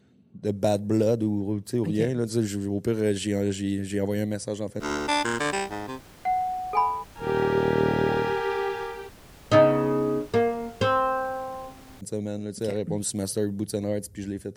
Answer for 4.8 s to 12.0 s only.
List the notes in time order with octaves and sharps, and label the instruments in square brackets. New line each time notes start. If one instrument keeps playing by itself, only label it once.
[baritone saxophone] D2
D4
A#2
D3
G3
G#2
C3
[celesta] F#5
[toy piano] A4 G#5 B5
[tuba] D#1 [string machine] G4 [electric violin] A#4 G#5
[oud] C#3 B3 D#4
A#3
C4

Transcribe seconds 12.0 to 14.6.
de semaine. Là, tu sais, Elle a répondu sur Master Boots and Hearts, puis je l'ai fait